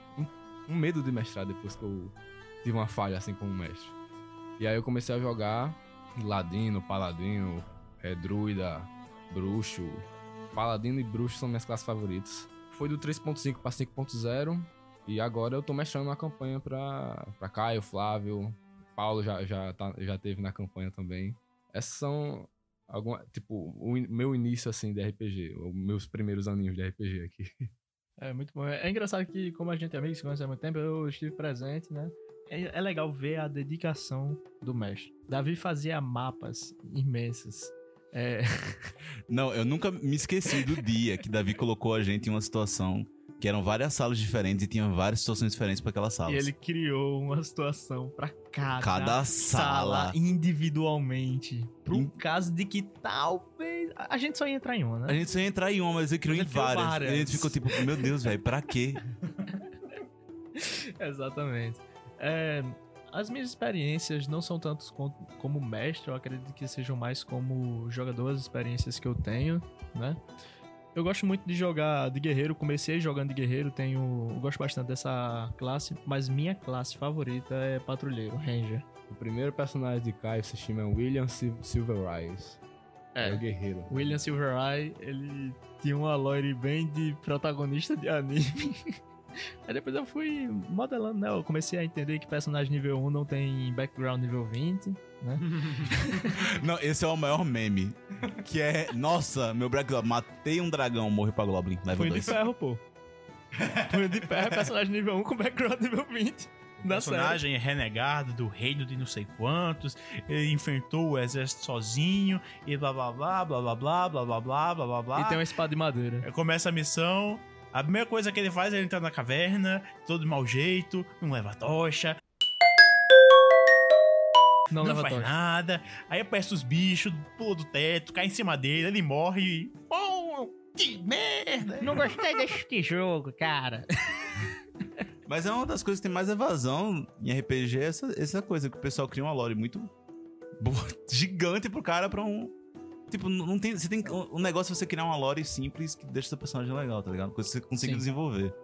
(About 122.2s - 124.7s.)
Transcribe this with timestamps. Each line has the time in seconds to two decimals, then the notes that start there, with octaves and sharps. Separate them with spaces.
122.41 F#7
122.61 F5
122.78 G#6
123.10 C5
123.30 C#6
123.51 E5
123.67 A#6
123.90 D#5
124.35 B5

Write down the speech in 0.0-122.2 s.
um, um medo de mestrar depois que eu tive uma falha assim como mestre. E aí eu comecei a jogar Ladino, Paladino, é, Druida, Bruxo. Paladino e Bruxo são minhas classes favoritas. Foi do 3.5 para 5.0 e agora eu tô mestrando uma campanha pra, pra Caio, Flávio, Paulo já, já, tá, já teve na campanha também. Essas são alguma, tipo, o meu início assim de RPG, os meus primeiros aninhos de RPG aqui. É muito bom. É engraçado que, como a gente é amigo, se conhece há muito tempo, eu estive presente, né? É, é legal ver a dedicação do mestre. Davi fazia mapas imensos. É, Não, eu nunca me esqueci do dia que Davi colocou a gente em uma situação que eram várias salas diferentes e tinha várias situações diferentes para aquelas salas. e ele criou uma situação pra cada, Cada sala. individualmente. Pro Em- caso de que talvez. A gente só ia entrar em uma, né? A gente só ia entrar em uma, mas ele criou Mas em várias. várias. E a gente ficou tipo, meu Deus, velho, pra quê? Exatamente. É, as minhas experiências não são tanto com- como mestre, eu acredito que sejam mais como jogador, as experiências que eu tenho, né? Eu gosto muito de jogar de guerreiro, comecei jogando de guerreiro, tenho, eu gosto bastante dessa classe, mas minha classe favorita é patrulheiro, ranger. O primeiro personagem de Caio se chama William Sil- Silvereyes. É o guerreiro. William Silvereye, ele tinha uma lore bem de protagonista de anime. Aí depois eu fui modelando, né? Eu comecei a entender que personagem nível 1 não tem background nível 20, né? não, esse é o maior meme. Que é, nossa, meu background, matei um dragão, morri pra Goblin, level Punho de ferro, pô. Punho de ferro personagem nível 1 com background nível 20. Da personagem é renegado do reino de não sei quantos, ele enfrentou o exército sozinho, e blá blá blá, blá blá blá, blá blá blá, blá blá. E tem uma espada de madeira. Começa a missão, a primeira coisa que ele faz é ele entrar na caverna, todo de mau jeito, não leva tocha,